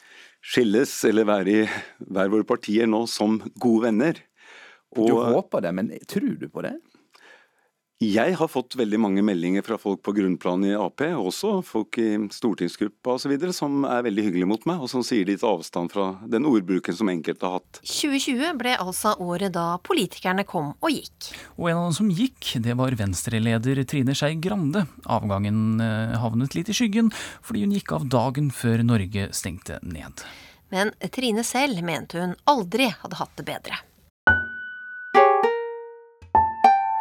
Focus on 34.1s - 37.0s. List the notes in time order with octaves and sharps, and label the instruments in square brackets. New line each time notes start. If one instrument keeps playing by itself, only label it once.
[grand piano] F#6
[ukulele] G4 G#4 C#5
A#4
[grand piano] A5
[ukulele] G5